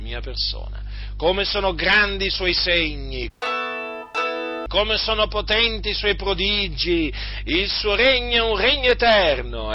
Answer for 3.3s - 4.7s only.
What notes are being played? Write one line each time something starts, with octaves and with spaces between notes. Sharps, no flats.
B3 E4 A4 C#6
B3 E4 A4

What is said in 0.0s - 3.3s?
mia persona. Come sono grandi i suoi segni,